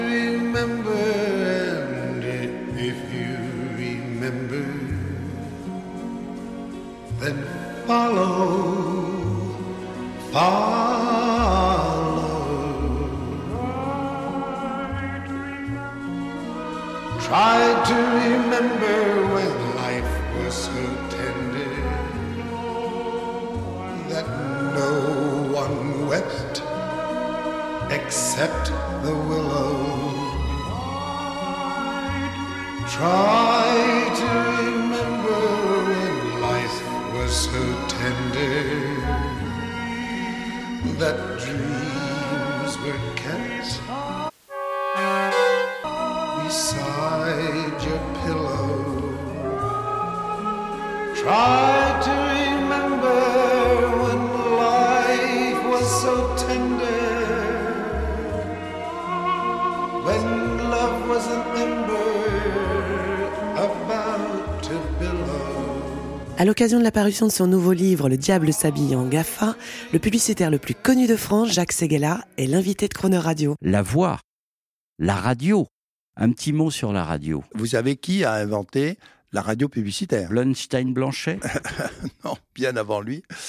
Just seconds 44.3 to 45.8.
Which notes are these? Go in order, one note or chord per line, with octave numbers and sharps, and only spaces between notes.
G4 C#5 G#5
G3
B4 C5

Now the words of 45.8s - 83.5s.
beside your pillow. Try to remember when life was so tender, when love was an ember about to billow. À l'occasion de la parution de son nouveau livre Le diable s'habille en GAFA, le publicitaire le plus connu de France, Jacques Seguela, est l'invité de Chrono Radio. La voix, la radio. Un petit mot sur la radio. Vous savez qui a inventé la radio publicitaire? Blunstein Blanchet Non, bien avant lui,